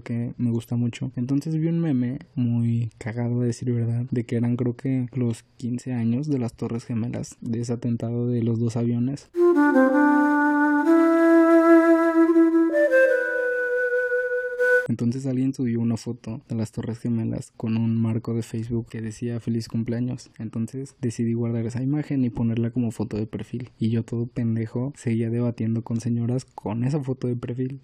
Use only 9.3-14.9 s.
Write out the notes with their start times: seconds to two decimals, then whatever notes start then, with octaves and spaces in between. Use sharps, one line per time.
9.36 F4
9.54 D4
9.73 C4
9.92 D4
10.85 E4
12.27 F4
12.34 E4
12.52 E4
12.72 D5
12.90 C5
13.08 B4
14.58 B4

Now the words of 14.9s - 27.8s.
Entonces alguien subió una foto de las Torres Gemelas con un marco de Facebook que decía feliz cumpleaños. Entonces decidí guardar esa imagen y ponerla como foto de perfil. Y yo todo pendejo seguía debatiendo con señoras con esa foto de perfil.